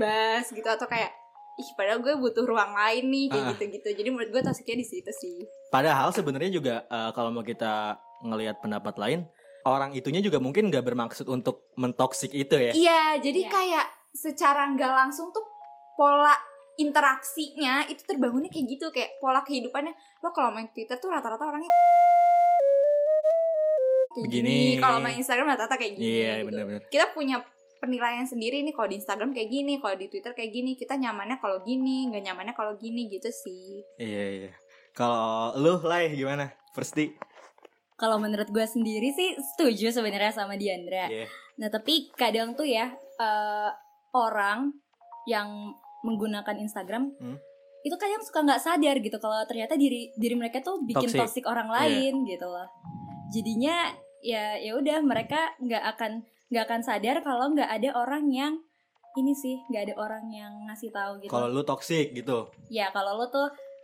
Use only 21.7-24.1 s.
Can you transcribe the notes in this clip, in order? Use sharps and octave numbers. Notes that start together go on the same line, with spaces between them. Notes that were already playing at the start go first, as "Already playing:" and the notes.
Already playing: F5
C#5
D5
D#5
D#5
E5
D#5
C5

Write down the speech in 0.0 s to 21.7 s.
bebas gitu atau kayak ih padahal gue butuh ruang lain nih kayak Ah. gitu-gitu jadi menurut gue toksiknya di situ sih Padahal sebenarnya juga eh, kalau mau kita ngelihat pendapat lain, orang itunya juga mungkin nggak bermaksud untuk mentoksik itu ya. iya jadi Iya. kayak secara nggak langsung tuh pola interaksinya itu terbangunnya kayak gitu kayak pola kehidupannya lo kalau main Twitter tuh rata-rata orangnya